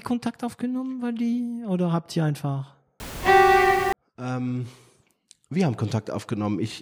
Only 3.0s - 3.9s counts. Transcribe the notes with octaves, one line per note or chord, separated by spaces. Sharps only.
F#4 G4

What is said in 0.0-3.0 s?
Kontakt aufgenommen, weil die oder habt ihr einfach